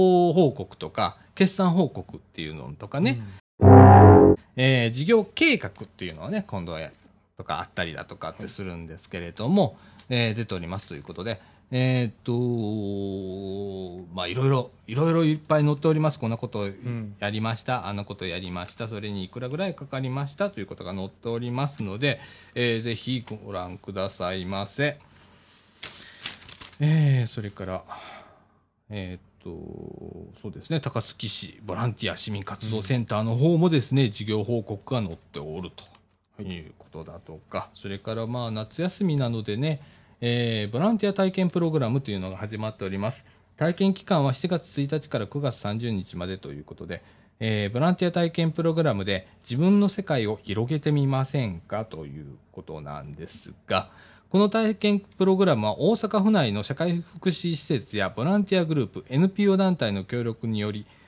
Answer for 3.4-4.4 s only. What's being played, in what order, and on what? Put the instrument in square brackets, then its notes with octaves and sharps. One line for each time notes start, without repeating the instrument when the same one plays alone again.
[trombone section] B1 [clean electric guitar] G2 [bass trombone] C3
[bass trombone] F#1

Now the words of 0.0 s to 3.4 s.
報告とか、決算報告っていうのとかね、